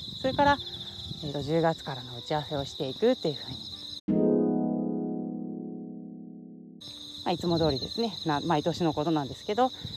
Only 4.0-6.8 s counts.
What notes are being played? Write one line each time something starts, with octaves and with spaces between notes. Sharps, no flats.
F3 G#3 A3 B3 D#4